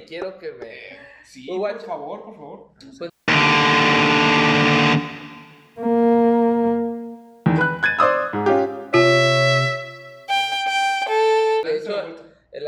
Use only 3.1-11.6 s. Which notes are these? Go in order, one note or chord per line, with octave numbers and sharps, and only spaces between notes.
D#2 D3
A#3
E2 D#3
B4 F#6
F#6 G#6 A6 D#7
C5 D5 D#6 E6
G#2
C#4 F4 G4
C3 F4 C#5 E5
G5
G5
A4